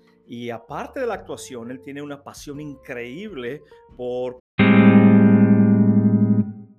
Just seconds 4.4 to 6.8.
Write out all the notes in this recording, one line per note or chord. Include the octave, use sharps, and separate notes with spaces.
A2 G3 G#3 C4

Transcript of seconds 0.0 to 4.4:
Y aparte de la actuación, él tiene una pasión increíble por